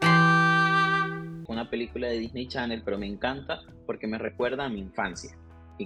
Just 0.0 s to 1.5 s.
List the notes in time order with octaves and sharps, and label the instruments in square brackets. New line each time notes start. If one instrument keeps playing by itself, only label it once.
[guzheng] E3 B5 C6 [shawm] G4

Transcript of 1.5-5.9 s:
una película de Disney Channel, pero me encanta porque me recuerda a mi infancia. Y